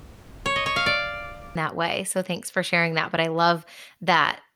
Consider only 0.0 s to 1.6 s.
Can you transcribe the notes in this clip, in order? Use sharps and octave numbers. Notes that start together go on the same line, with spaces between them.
C#5
D#5
C#5
F5
D5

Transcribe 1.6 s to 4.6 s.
that way. So thanks for sharing that. But I love that